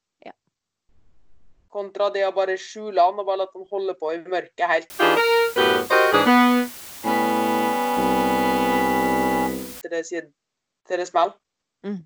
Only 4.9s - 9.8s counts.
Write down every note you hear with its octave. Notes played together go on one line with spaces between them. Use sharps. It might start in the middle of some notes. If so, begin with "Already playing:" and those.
E3 D4 D#4 F4 G4 G#4
A#4
F#2 A2 B3 G4 B4
F#4 G4 A#4 C5 D#5
G#2 E3 D4 G#4
B3
A2 G3 B3 C#4
C2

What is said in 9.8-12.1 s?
til det, til det smeller. Mm.